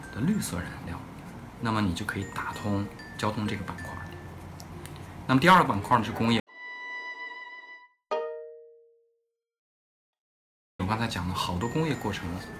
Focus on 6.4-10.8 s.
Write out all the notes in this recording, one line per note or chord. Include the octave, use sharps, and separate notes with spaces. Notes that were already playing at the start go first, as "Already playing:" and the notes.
B5
A#4 D#5